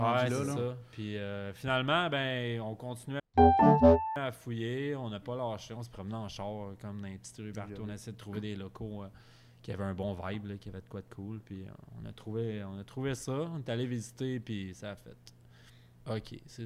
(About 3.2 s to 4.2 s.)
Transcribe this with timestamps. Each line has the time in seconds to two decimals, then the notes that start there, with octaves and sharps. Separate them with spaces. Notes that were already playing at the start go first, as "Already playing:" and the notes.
3.37 E2 G5
3.59 D3 F#3 A3 D4 A5
3.82 E2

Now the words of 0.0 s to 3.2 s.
rendu là, c'est là. ça. Puis euh, finalement, ben, on continuait